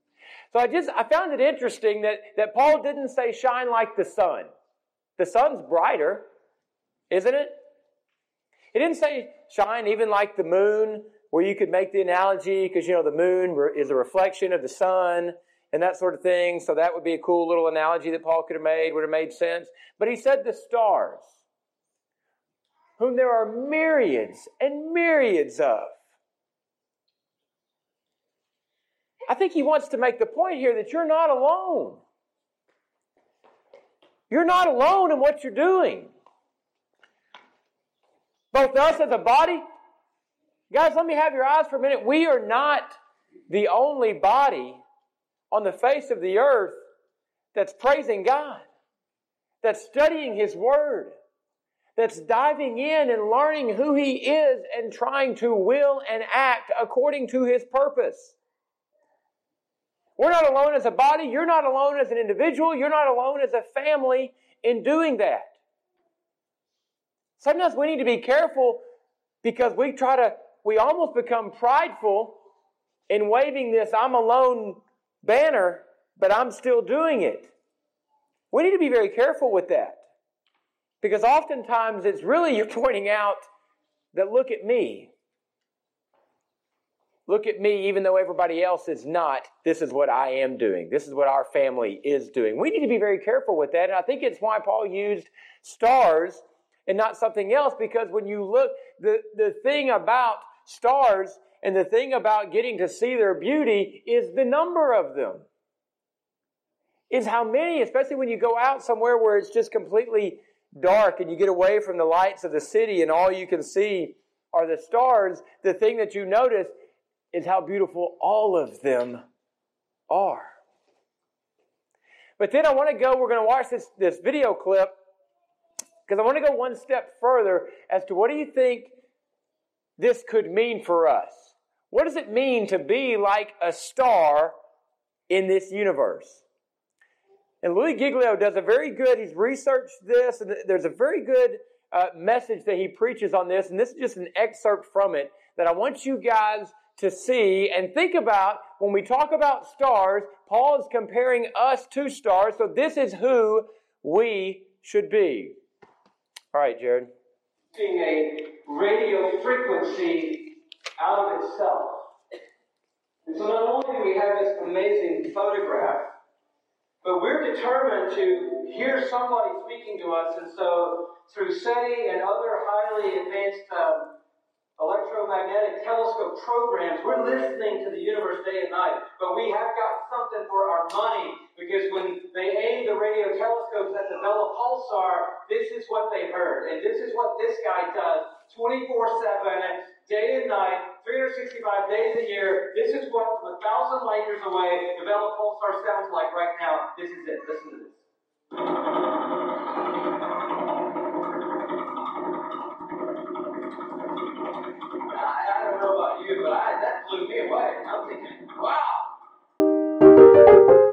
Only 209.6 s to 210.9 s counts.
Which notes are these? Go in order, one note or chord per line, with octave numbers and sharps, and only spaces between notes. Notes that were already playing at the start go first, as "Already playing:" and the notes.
Already playing: D#4 G4
D#4 G4
G4 A#4
A#4 D5
G#4
G4 A#4
G#4 C5